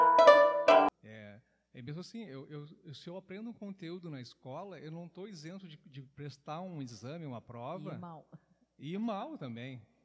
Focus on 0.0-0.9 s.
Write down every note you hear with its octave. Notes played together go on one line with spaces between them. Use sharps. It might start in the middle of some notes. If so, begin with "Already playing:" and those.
Already playing: E3 A#3
E5
D5
D3 G3 A#3 E5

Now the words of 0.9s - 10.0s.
É, é mesmo assim, eu, eu, se eu aprendo um conteúdo na escola, eu não estou isento de, de, prestar um exame, uma prova. Mal. E mal também.